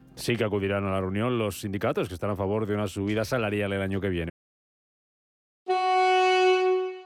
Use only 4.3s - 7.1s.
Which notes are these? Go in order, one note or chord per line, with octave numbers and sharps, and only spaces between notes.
F#4